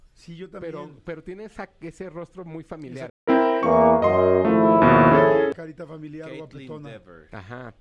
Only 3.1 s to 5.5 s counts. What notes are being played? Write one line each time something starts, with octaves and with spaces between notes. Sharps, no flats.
C4 E4 A#4
E2 E3 A#3 C#6
F#2 D#5 C6
G#1 F3 A3 E4
D#2 B2 B3
C#4 G#4 A4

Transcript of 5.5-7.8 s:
carita familiar guapetona. Ajá.